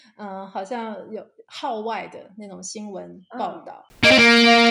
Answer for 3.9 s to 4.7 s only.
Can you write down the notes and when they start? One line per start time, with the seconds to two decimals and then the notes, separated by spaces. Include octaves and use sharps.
4.03 A#3 D#5
4.11 C4
4.18 A#3
4.46 F5